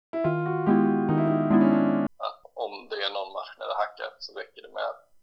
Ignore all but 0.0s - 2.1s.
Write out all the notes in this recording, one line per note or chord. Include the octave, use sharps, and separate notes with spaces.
E4
D#3 F4
F#4
G#3 B3 E4 G4
D#3 D#4
E4
D#4
G#3 B3 D4 E4
C#4
D4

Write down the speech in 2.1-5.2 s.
Att om det är någon match när det hackar så räcker det med